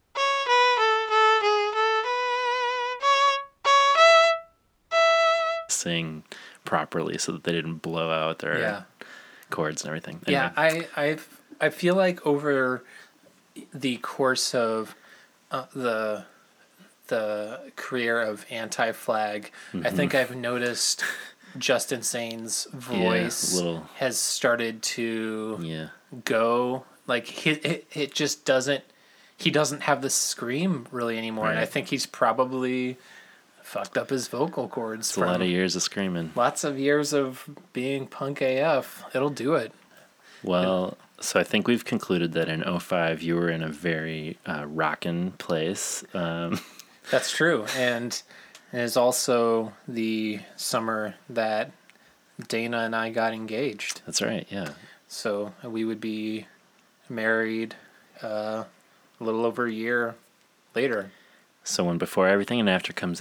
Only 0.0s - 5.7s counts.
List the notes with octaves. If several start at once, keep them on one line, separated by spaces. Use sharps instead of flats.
C#5
B4
A4
A4
G#4
A4
B4
C#5
C#5
E5
E5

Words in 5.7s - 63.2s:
sing properly so that they didn't blow out their Yeah. cords and everything. Yeah, Anyway, I I I feel like over the course of uh, the the career of Anti Flag, I think I've noticed Justin Sane's voice little- has started to yeah, go like he, it, it just doesn't he doesn't have the scream really anymore and i think he's probably fucked up his vocal cords it's a lot of years of screaming. lots of years of being punk af it'll do it Well, so I think we've concluded that in 05 you were in a very uh, rockin' place. Um, that's true and it is also the summer that dana and i got engaged that's right, yeah. so we would be married uh, a little over a year later So when Before Everything and After comes